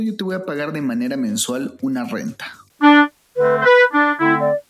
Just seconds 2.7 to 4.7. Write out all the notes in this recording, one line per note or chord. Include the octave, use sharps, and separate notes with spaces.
D4
D3 A3 C4 B4
C5
B4
D4
D3 A3 C4 E4
D5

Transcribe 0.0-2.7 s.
Yo te voy a pagar de manera mensual una renta.